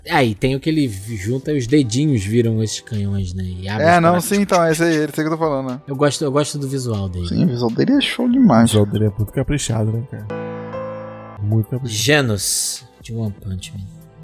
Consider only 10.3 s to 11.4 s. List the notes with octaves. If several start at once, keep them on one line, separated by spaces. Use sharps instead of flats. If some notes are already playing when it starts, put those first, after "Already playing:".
Already playing: A1 A2 E3 B4
C5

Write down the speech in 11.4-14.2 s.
Muito caprichado. Genos de One Punch Man.